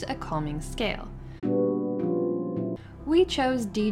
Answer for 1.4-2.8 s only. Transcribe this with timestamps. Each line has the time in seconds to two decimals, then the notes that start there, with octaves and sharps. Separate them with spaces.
1.43 A#2 G3 B3 D4 F#4
1.99 F3 G#3 C#4 F4
2.56 A#2 F#3 A#3 C#4 E4